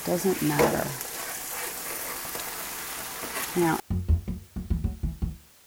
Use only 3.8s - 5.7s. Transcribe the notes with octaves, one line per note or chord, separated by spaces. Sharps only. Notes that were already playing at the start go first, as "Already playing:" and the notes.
F#2
E2
F#2
F#2
E3
F#3
E3
E3